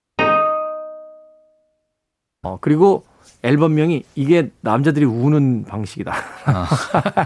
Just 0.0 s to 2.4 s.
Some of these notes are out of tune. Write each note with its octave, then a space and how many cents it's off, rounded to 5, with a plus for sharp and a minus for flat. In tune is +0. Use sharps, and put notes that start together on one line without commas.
D#4 +0